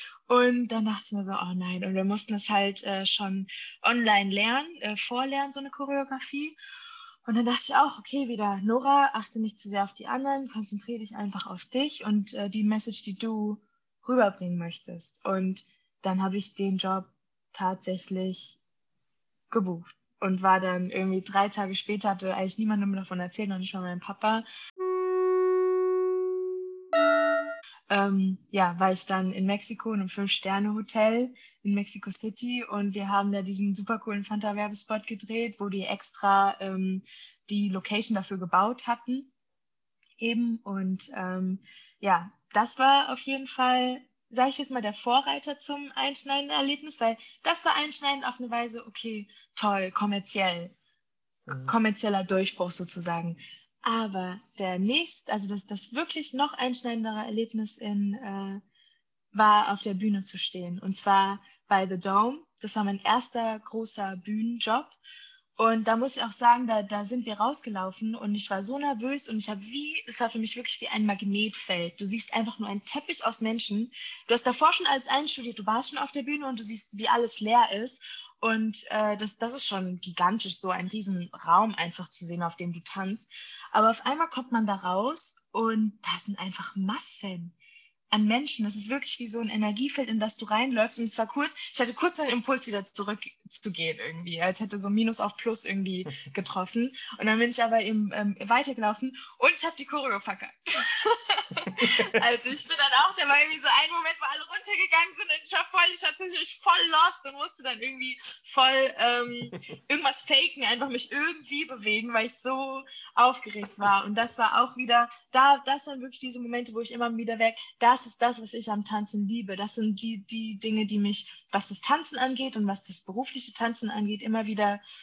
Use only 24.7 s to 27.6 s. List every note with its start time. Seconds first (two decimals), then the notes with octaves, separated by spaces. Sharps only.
24.79 F#4
26.93 D4 E5 F6 A#6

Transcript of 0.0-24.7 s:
Und dann dachte ich mir so, oh nein. Und wir mussten es halt äh, schon online lernen, äh, vorlernen, so eine Choreografie. Und dann dachte ich auch, okay, wieder, Nora, achte nicht zu sehr auf die anderen, konzentriere dich einfach auf dich und äh, die Message, die du rüberbringen möchtest. Und dann habe ich den Job tatsächlich gebucht und war dann irgendwie drei Tage später, hatte eigentlich niemandem davon erzählt, noch nicht mal mein Papa.